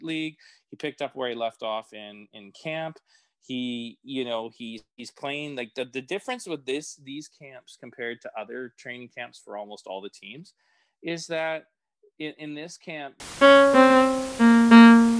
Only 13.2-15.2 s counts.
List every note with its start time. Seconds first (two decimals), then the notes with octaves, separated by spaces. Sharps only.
13.41 C#4
13.74 C4
14.40 A#3
14.71 A#3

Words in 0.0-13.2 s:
League. He picked up where he left off in in camp. He, you know, he he's playing like the, the difference with this these camps compared to other training camps for almost all the teams is that in, in this camp